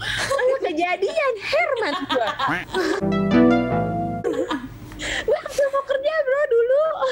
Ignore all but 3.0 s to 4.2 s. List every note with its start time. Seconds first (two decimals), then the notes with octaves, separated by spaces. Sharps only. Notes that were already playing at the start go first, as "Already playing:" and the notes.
Already playing: G1 G2 E3 G3
3.12 E5
3.31 B1 B2 B3 E4 D5
3.51 F5
3.71 B1 A2 E3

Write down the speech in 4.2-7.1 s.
gue nggak mau kerja bro dulu